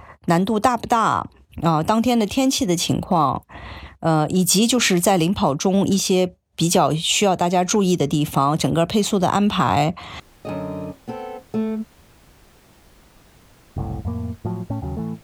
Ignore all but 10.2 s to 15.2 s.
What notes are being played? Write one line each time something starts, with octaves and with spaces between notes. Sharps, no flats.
F#2 D3 D#5
B3 C4 A4
A3
F#1 C2 A2
F2 A2 A#3
A2 F3 F#3
A2 A3 C#4
D#2 C#3 F#3
A2 E3 A3